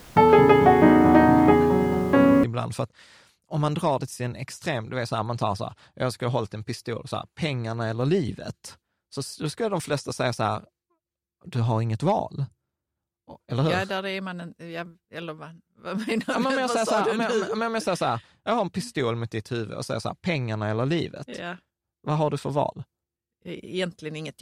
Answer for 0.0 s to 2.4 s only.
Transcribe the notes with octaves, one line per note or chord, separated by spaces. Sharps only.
E2 A4
G#4
C#3
G#4
E2
F#4
E2 D#4
E2
D#4
C#3
E2 G#4
F#3
F#3
B3 C#4